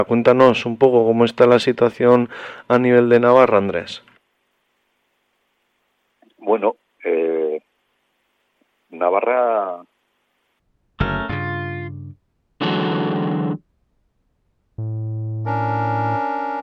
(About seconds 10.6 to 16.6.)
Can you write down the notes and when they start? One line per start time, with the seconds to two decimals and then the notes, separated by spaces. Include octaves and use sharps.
11.00 F#1 D3 A3 C#4 A#4
11.29 G2 C#3 F4
12.61 D3 E3 F#3 G#3 F#4 A4
14.78 A2
15.46 C#4 D4 A#4